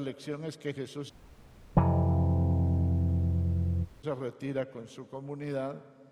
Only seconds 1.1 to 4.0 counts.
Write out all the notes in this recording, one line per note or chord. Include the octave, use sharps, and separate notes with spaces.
F2 C3 E3